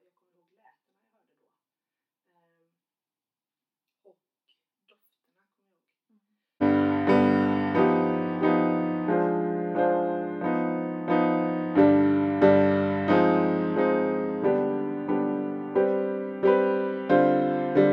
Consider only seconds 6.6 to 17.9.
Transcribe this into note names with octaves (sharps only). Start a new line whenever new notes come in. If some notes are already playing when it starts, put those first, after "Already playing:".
Already playing: G2 D3 G3 B3
G2 D3 G3 B3
F3 B3 D#4 G4
F3 B3 D#4 G4
F3 G#3 D4 F4 C5
F3 G#3 D4 F4 C5
F3 B3 D#4
F3 B3 D#4
G2 D3 G3 D4
G2 D3 G3 D4
F3 G#3 C4 D#4
F3 G#3 C4 D#4
D3 G3 B3 D4 G4
D3 G3 B3 D4 G4
G3 C4 G4 B4
G3 C4 G4 B4
D3 G3 C4 F4 C5
D3 G3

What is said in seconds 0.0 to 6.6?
Jag kommer ihåg lätena jag hörde då. Ehm, och dofterna kommer jag ihåg. Mm.